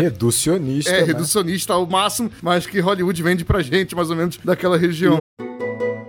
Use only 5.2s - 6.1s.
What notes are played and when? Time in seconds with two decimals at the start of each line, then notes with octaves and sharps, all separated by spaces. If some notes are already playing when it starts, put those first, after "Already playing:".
5.39 B3 F#4 A4
5.59 A2 G#4 B4
5.80 A2 G#4 B4